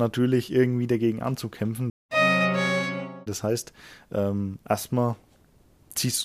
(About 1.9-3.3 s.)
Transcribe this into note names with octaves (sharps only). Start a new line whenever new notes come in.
C3 F#3 C#4 D#5
C#5